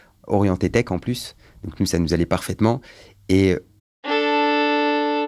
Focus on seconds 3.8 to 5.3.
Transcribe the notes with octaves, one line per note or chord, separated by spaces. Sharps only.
D4 A4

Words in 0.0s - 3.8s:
orientés tech en plus. Donc nous, ça nous allait parfaitement. Et